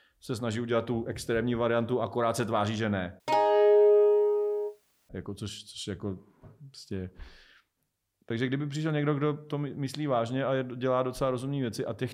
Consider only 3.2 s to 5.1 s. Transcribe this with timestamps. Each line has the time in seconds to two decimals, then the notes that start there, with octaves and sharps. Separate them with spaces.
3.28 D#4 G#4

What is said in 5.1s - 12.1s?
Jako, což, což jako prostě takže kdyby přišel někdo, kdo to myslí vážně a dělá docela rozumné věci a těch